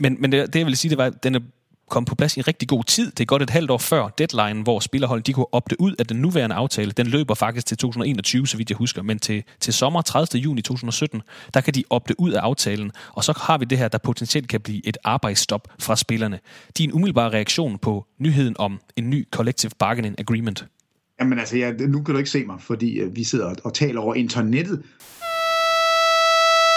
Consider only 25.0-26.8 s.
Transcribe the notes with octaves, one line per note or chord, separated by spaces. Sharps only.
E5